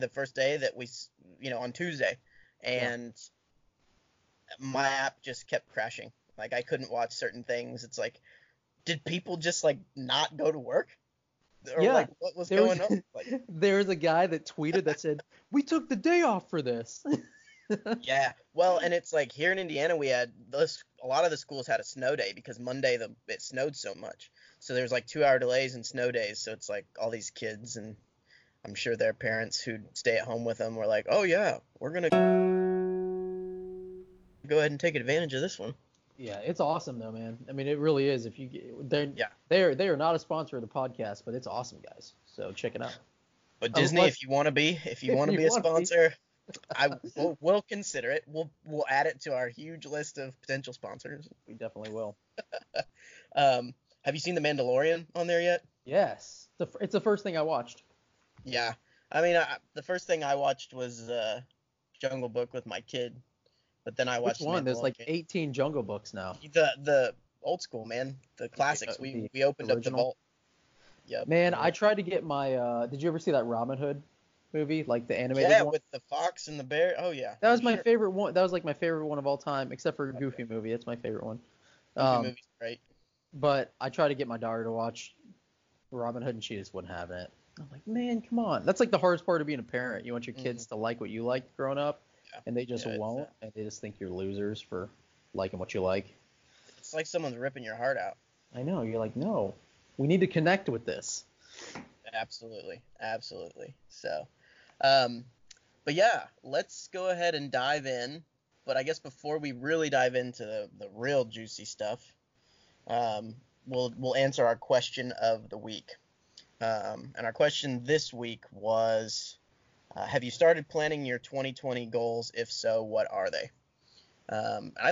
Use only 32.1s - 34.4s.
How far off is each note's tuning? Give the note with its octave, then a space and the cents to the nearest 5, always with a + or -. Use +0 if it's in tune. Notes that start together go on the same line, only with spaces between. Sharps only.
F#3 +0 E5 +10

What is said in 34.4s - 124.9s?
go ahead and take advantage of this one." Yeah, it's awesome though, man. I mean, it really is. If you they're yeah they're they are not a sponsor of the podcast, but it's awesome, guys. So check it out. But Disney, if you want to be, if you want to be a sponsor. I will we'll consider it. We'll we'll add it to our huge list of potential sponsors. We definitely will. um, have you seen The Mandalorian on there yet? Yes, it's the first thing I watched. Yeah, I mean, I, the first thing I watched was uh, Jungle Book with my kid, but then I watched Which one? There's like 18 Jungle Books now. The the old school man, the classics. We we opened original? up the vault. Yep. Man, I tried to get my. Uh, did you ever see that Robin Hood movie, like the animated one? yeah, one? with the fox and the bear. Oh yeah. That was my sure. favorite one. That was like my favorite one of all time, except for Goofy okay. movie. That's my favorite one. Goofy um, movie's great. But I tried to get my daughter to watch Robin Hood, and she just wouldn't have it. I'm like, man, come on. That's like the hardest part of being a parent. You want your kids mm-hmm. to like what you like growing up, yeah. and they just yeah, won't, and they just think you're losers for liking what you like. It's like someone's ripping your heart out. I know. You're like, no, we need to connect with this. Absolutely, absolutely. So, um, but yeah, let's go ahead and dive in. But I guess before we really dive into the, the real juicy stuff, um, we'll we'll answer our question of the week. Um, and our question this week was, uh, have you started planning your 2020 goals? If so, what are they? Um, I